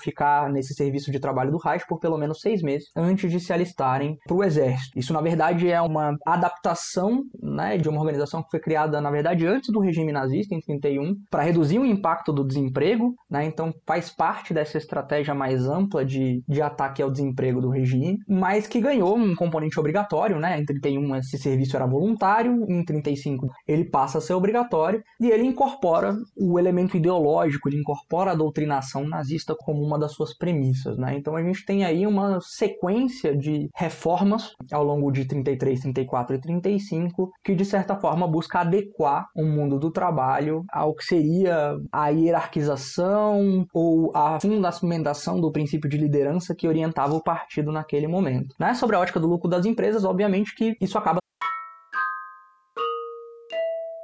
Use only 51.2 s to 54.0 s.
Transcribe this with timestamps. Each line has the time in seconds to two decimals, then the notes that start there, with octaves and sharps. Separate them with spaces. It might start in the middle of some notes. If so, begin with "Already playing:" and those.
51.41 B5 C#6 E6 A#6 C#7
51.93 C6 D#6 G6 G#6
52.77 A#4 C#6 D#6 F7 F#7
53.50 E5 F7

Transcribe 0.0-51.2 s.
ficar nesse serviço de trabalho do Reich por pelo menos seis meses antes de se alistarem para o exército. Isso, na verdade, é uma adaptação né, de uma organização que foi criada, na verdade, antes do regime nazista, em 31, para reduzir o impacto do desemprego, né? Então faz parte dessa estratégia mais ampla de, de ataque ao desemprego do regime, mas que ganhou um componente obrigatório, né? Em 31 esse serviço era voluntário, em 35 ele passa a ser obrigatório e ele incorpora o elemento ideológico, ele incorpora a doutrinação nazista como uma das suas premissas, né? Então a gente tem aí uma sequência de reformas ao longo de 33, 34 e 35 que de certa forma busca adequar o mundo do trabalho ao que seria a hierarquização ou a fundamentação do princípio de liderança que orientava o partido naquele momento. Né? Sobre a ótica do lucro das empresas, obviamente que isso acaba